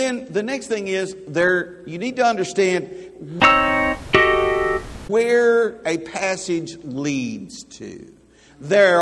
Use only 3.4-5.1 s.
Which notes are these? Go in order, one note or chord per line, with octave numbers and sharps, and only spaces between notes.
C4 D#4 C#5 E6
F#4 G4 A4 D#5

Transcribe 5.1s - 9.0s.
where a passage leads to. There